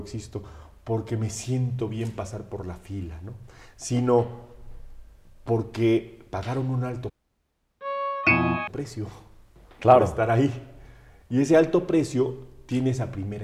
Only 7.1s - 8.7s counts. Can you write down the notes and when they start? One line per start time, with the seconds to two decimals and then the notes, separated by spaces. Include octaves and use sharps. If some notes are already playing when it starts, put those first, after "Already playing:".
7.83 C#5 C#6
8.27 F2 B2 E4 D#5 G#5 C#7 D#7 E7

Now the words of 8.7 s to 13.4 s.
precio claro. para estar ahí. Y ese alto precio tiene esa primera